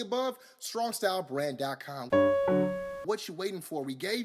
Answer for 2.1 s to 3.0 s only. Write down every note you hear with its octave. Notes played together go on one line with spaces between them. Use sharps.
G2 C#5
D3 F#3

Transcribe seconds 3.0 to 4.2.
What you waiting for? We gave